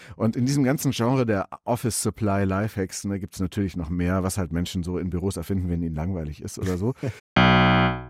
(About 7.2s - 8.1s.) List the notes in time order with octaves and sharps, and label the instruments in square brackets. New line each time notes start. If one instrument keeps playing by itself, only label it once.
[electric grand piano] B1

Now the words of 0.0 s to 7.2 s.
Und in diesem ganzen Genre der Office Supply Lifehacks, da ne, gibt es natürlich noch mehr, was halt Menschen so in Büros erfinden, wenn ihnen langweilig ist oder so.